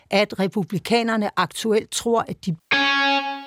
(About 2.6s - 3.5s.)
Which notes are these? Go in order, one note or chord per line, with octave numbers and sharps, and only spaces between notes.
C#5 G#5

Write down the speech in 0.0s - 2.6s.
at republikanerne aktuelt tror, at de